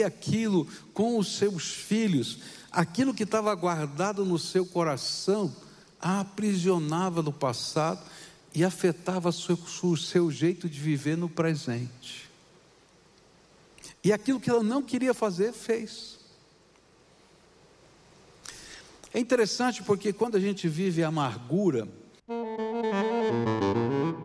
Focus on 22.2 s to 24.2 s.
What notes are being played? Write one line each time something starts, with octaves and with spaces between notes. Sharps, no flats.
A#3
A3
A3
A#3
A3
G3
A3
A#3
A3
A#2
A2
G2
A#2
C#3
E3